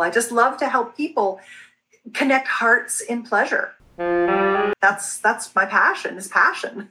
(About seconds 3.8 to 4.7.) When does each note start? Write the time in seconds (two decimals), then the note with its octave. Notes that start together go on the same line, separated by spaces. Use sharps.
3.99 F3
4.28 G3
4.56 G#3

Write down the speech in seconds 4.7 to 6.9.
That's that's my passion is passion.